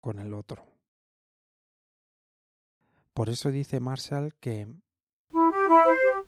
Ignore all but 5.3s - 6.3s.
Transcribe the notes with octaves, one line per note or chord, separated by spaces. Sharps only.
E4
G4
E4
C5
G4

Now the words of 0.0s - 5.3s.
con el otro. Por eso dice Marshall que